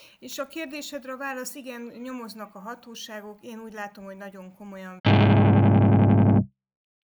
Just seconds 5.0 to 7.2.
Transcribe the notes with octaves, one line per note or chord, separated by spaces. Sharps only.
C2 G#2